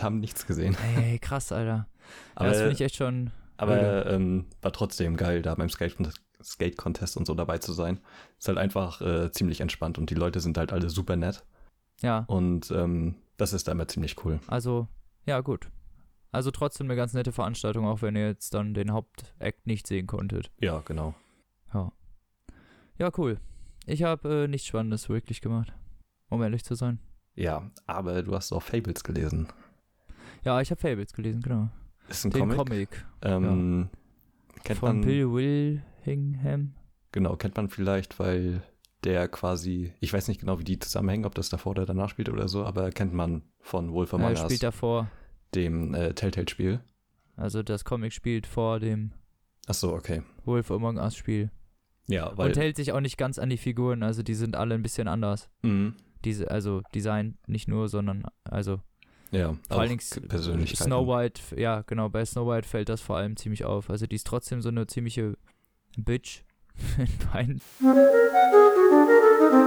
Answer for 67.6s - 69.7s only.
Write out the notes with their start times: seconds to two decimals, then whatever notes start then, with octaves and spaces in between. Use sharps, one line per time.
67.81 C4
67.95 C#5
68.12 A#4
68.33 F#5
68.52 G#4
68.75 F#4
68.90 D4
69.07 A#4
69.21 A4
69.39 D#4
69.51 C4